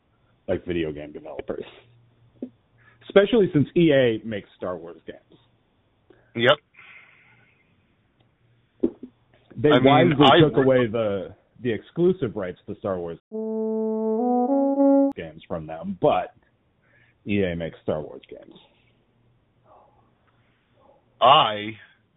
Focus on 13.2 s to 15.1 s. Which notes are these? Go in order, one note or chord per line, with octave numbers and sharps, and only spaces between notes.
A3
B3
C#4
C#4